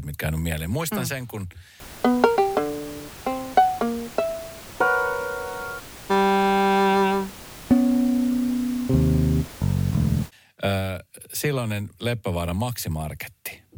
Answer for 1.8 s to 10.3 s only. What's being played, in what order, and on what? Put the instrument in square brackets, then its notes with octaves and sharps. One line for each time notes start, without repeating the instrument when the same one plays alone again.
[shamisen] B3
A#4
G4
D3
C4
F#5
A#3
E5
[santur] A#4 B4 C#5 F#5
[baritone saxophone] G3
[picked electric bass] B3 C#4
D#2 C3
F#1
E1 D2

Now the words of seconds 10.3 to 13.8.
äh, silloinen Leppävaaran Maximarketti,